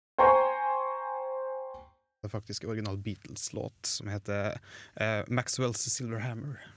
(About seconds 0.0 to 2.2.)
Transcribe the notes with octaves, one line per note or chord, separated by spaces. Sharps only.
C5 G5 G#5 A#5 C#6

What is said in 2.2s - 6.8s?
det faktisk en original Beatles-låt som heter uh, Maxwell's Silver Hammer.